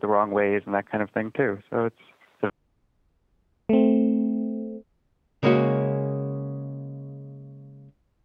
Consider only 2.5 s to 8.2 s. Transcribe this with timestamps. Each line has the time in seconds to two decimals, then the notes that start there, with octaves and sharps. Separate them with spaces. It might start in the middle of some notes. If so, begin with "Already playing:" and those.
3.69 A3 C4
5.43 C#3 G#3 A#3 C#4 F#4